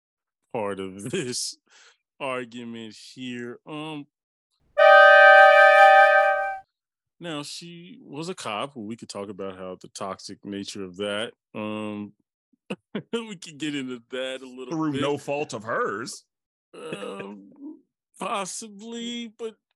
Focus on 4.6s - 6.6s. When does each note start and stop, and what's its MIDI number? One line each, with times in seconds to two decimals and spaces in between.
4.79 6.53 74
4.79 6.53 75
4.79 6.53 79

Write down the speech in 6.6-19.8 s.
now she was a cop. We could talk about how the toxic nature of that. Um, we could get into that a little through bit. no fault of hers. Um, possibly, but